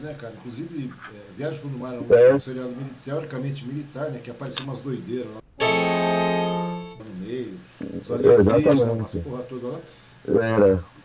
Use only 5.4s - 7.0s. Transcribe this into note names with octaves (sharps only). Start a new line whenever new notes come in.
F3 A3 C4 E4 G#4 A4 C#5 D#5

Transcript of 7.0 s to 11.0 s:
no meio, os alienígenas, porra toda lá. Era